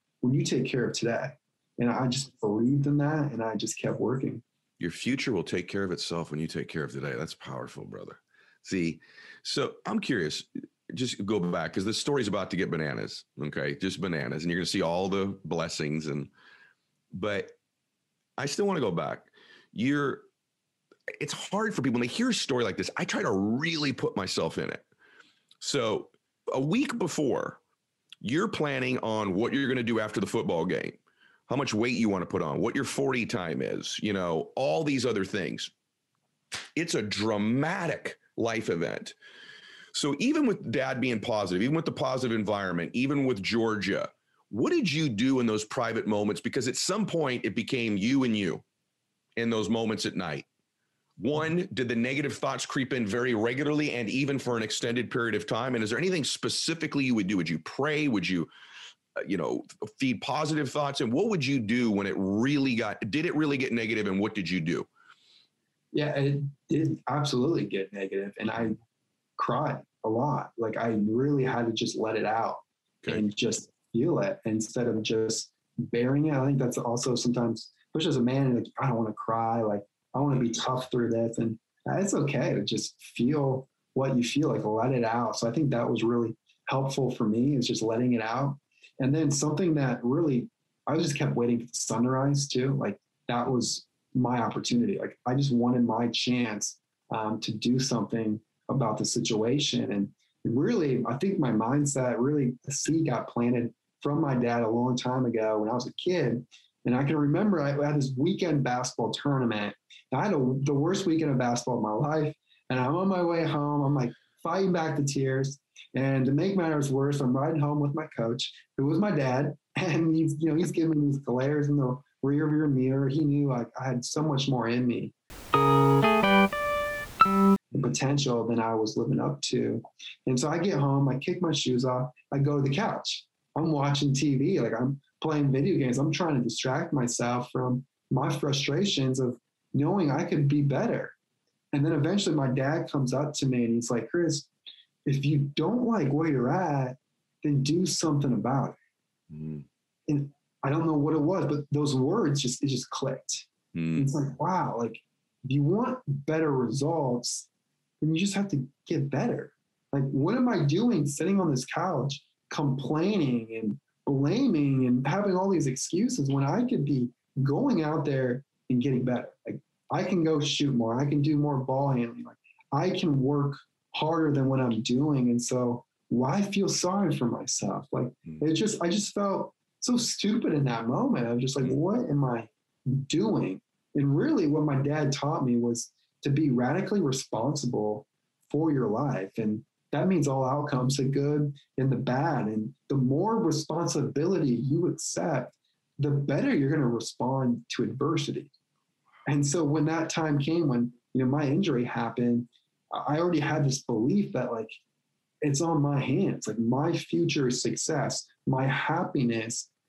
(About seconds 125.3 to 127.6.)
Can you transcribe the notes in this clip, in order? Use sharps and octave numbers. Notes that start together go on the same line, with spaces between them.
C#3 G#4 A#4 D#6
A3 G#4
G3 B4 D5 G5
D5
G3 E6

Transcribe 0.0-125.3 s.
when you take care of today. And I just believed in that and I just kept working. Your future will take care of itself when you take care of today. That's powerful, brother. See, so I'm curious, just go back because this story's about to get bananas. Okay. Just bananas. And you're going to see all the blessings. And, but I still want to go back. You're, it's hard for people when they hear a story like this. I try to really put myself in it. So a week before, you're planning on what you're going to do after the football game how much weight you want to put on, what your 40 time is, you know, all these other things. It's a dramatic life event. So even with dad being positive, even with the positive environment, even with Georgia, what did you do in those private moments? Because at some point it became you and you in those moments at night. One, did the negative thoughts creep in very regularly and even for an extended period of time? And is there anything specifically you would do? Would you pray? Would you Uh, you know feed positive thoughts? And what would you do when it really got did it really get negative and what did you do? Yeah it did absolutely get negative and i cried a lot. Like i really had to just let it out okay. and just feel it instead of just bearing it. I think that's also sometimes especially as a man like i don't want to cry like i want to be tough through this and it's okay to just feel what you feel like let it out. So i think that was really helpful for me is just letting it out and then something that really, I just kept waiting for the sunrise too. Like that was my opportunity. Like I just wanted my chance um, to do something about the situation. And really, I think my mindset really, the seed got planted from my dad a long time ago when I was a kid. And I can remember I had this weekend basketball tournament I had a, the worst weekend of basketball of my life. And I'm on my way home. I'm like fighting back the tears. And to make matters worse, I'm riding home with my coach, who was my dad. And he's, you know, he's giving me these glares in the rear view mirror. He knew like I had so much more in me